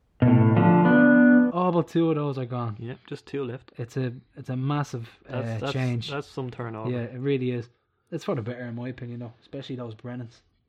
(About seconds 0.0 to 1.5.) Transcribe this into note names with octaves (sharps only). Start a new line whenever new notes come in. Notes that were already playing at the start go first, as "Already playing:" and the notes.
B2
A2
D3 F3
B3 D4